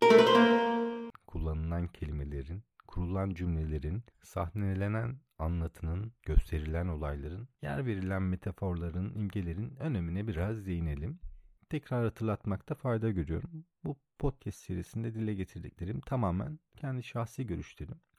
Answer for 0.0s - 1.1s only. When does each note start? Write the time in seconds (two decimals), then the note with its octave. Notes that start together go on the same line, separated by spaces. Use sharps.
0.02 A#4
0.10 A3
0.18 B4
0.27 C5
0.35 A#3